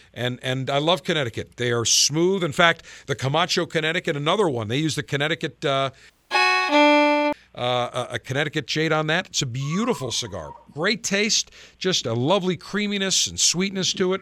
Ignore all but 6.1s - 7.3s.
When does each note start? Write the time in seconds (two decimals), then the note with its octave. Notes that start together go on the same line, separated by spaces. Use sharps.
6.31 F#4 G#5
6.70 D4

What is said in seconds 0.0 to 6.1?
and and I love Connecticut. They are smooth. In fact, the Camacho Connecticut, another one. They use the Connecticut. Uh,